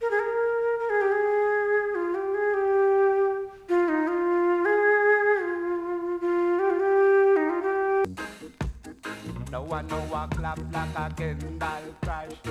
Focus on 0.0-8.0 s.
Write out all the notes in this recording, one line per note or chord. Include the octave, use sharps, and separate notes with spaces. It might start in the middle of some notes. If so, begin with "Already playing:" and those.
A#4
G#4
A#4
A#4
G#4
G4
G#4
F4
G4
G#4
G4
F4
D#4
F4
G#4
F4
F4
G4
F4
G4
D#4
F4
G4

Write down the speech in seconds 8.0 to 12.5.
No one know a clap like a Kendal crash.